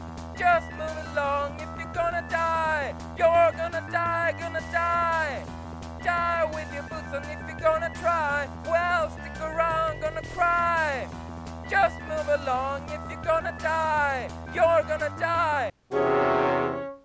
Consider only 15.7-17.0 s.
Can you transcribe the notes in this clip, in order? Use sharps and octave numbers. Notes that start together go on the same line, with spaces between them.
E2 C3 C#4 F#4 G#4 C#5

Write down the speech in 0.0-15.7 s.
Just move along. If you're gonna die, you're gonna die, gonna die. Die with your boots on. If you're gonna try, well, stick around, gonna cry. Just move along. If you're gonna die, you're gonna die.